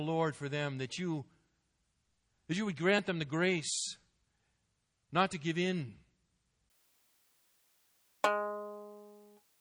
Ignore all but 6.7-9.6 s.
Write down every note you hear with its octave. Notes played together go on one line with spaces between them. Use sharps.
G#3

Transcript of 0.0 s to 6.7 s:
Lord, for them that you, that you would grant them the grace not to give in,